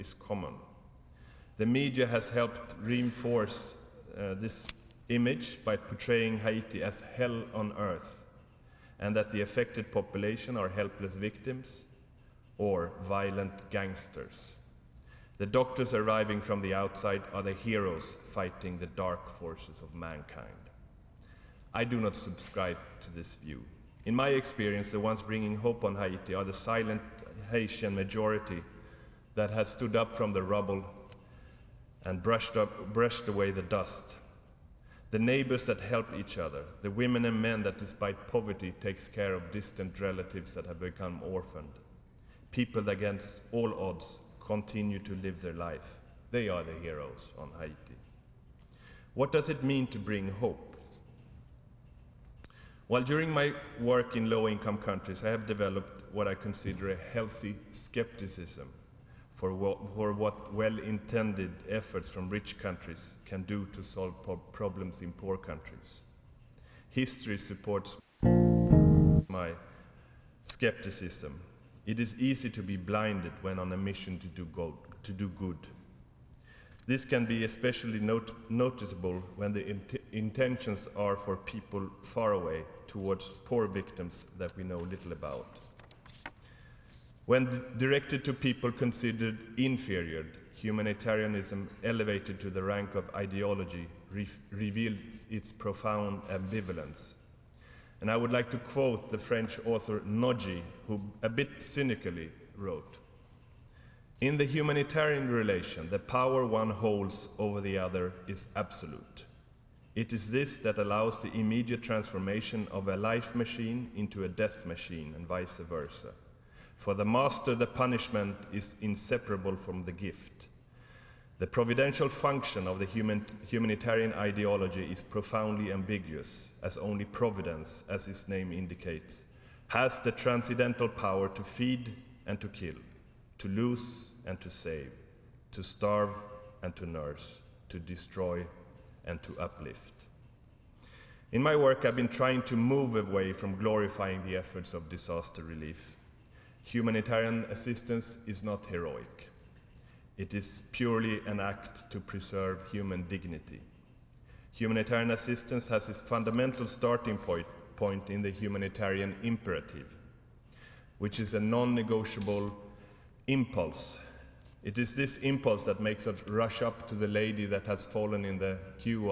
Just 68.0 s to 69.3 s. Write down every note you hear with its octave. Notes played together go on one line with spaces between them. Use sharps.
A#1 A#2 F3
F1 D#2 D#3 G#3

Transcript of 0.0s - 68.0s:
is common. The media has helped reinforce uh, this image by portraying Haiti as hell on earth, and that the affected population are helpless victims or violent gangsters. The doctors arriving from the outside are the heroes fighting the dark forces of mankind. I do not subscribe to this view. In my experience, the ones bringing hope on Haiti are the silent Haitian majority that has stood up from the rubble and brushed, up, brushed away the dust. The neighbors that help each other, the women and men that despite poverty takes care of distant relatives that have become orphaned. People that against all odds continue to live their life. They are the heroes on Haiti. What does it mean to bring hope? Well, during my work in low income countries, I have developed what I consider a healthy skepticism for what, for what well intended efforts from rich countries can do to solve problems in poor countries. History supports